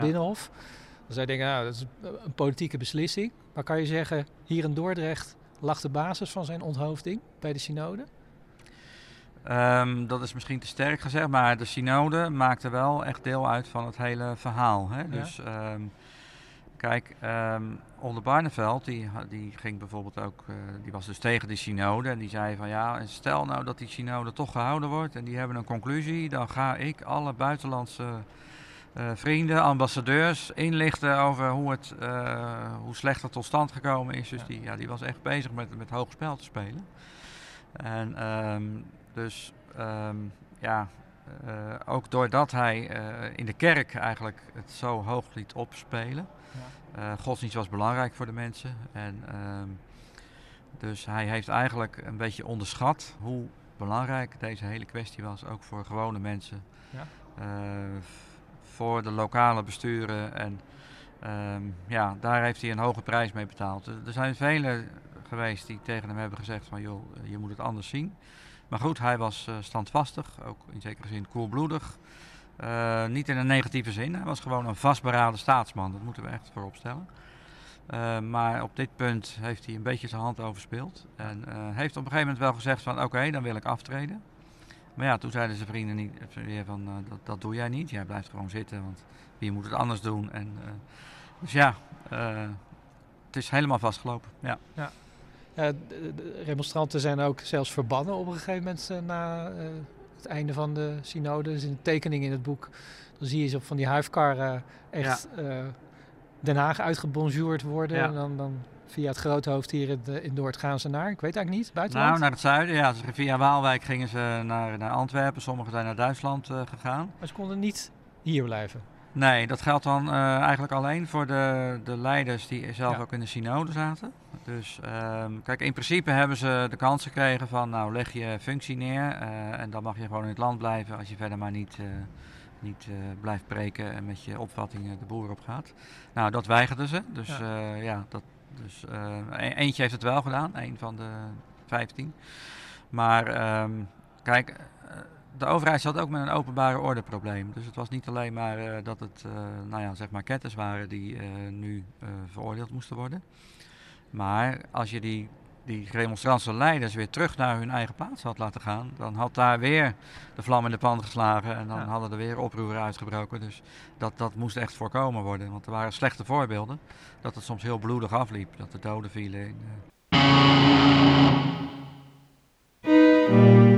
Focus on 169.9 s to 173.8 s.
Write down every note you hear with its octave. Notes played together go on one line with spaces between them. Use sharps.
E2 C#3
D#4 B4
A#2 G3